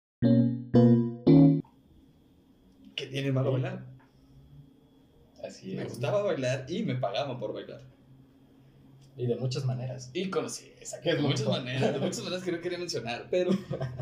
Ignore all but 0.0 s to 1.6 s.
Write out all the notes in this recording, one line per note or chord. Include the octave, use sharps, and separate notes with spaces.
B2 A#3 C#4
B2 A#3 F4 B4
D#3 A#3 C#4 F4